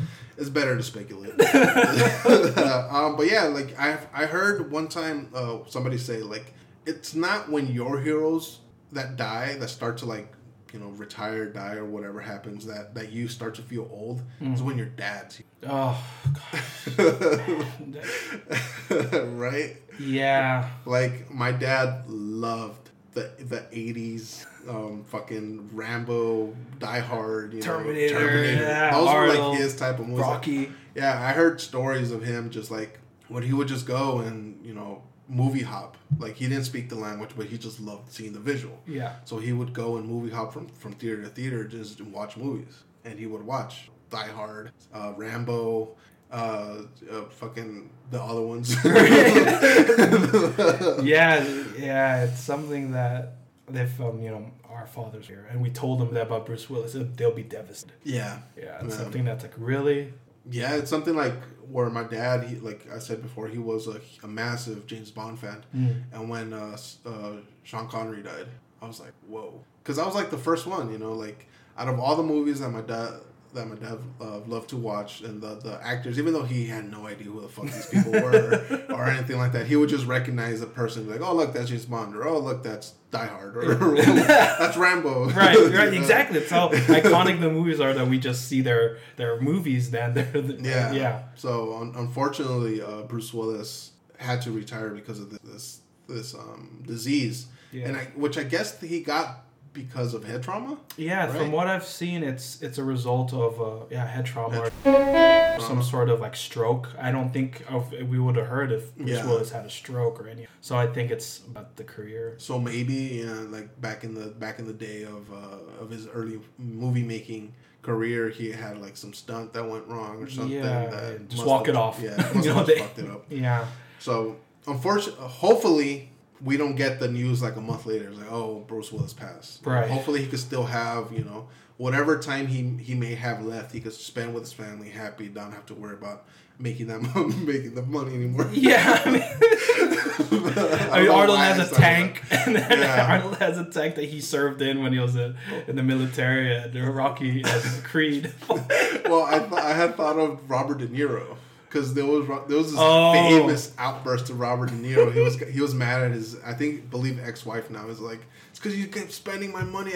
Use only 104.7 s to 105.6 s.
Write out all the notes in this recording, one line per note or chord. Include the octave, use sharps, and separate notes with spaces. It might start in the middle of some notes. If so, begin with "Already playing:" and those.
C#4
E4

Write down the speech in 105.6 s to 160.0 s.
trauma. some sort of like stroke. I don't think of we would have heard if Bruce Yeah. Willis had a stroke or any. So I think it's about the career. So maybe uh, like back in the back in the day of uh, of his early movie making career, he had like some stunt that went wrong or something. Yeah, just walk have- it off. Yeah, You know, they- fucked it up. Yeah, So unfortunately, hopefully. We don't get the news like a month later. It's like, oh, Bruce Willis passed. Right. Hopefully, he could still have, you know, whatever time he he may have left, he could spend with his family, happy, don't have to worry about making that making the money anymore. yeah. I mean, I mean Arnold has a tank, and then Yeah. Arnold has a tank that he served in when he was in, in the military, and Rocky has Creed. well, I th- I had thought of Robert De Niro because there was there was this Oh. famous outburst of Robert De Niro. He was he was mad at his I think believe ex wife now. He's like it's because you kept spending my money.